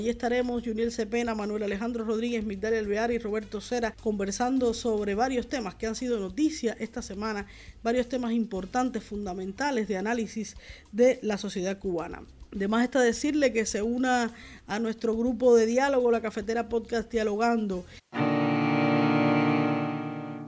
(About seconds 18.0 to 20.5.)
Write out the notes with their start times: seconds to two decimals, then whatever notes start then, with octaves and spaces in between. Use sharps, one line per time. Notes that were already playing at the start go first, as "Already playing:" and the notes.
18.13 A#2 D3 D#3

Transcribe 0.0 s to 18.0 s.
Allí estaremos Juniel Cepena, Manuel Alejandro Rodríguez, Migdalia Alvear y Roberto Cera conversando sobre varios temas que han sido noticia esta semana, varios temas importantes, fundamentales de análisis de la sociedad cubana. Además está decirle que se una a nuestro grupo de diálogo, la cafetera podcast dialogando.